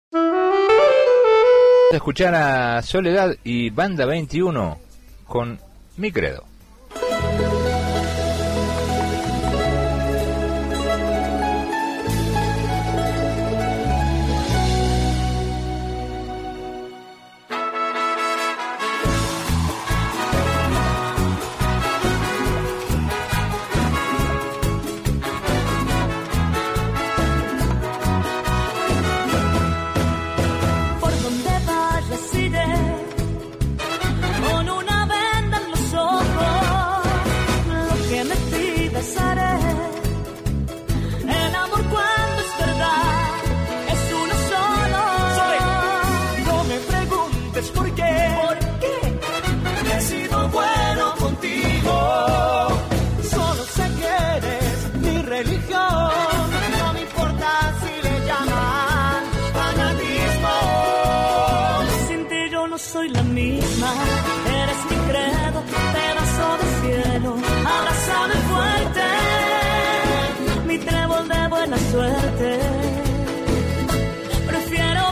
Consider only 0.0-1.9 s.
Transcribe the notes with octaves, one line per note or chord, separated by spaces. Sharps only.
E4
F#4
G4
A4
D5
C5
B4
A4
B4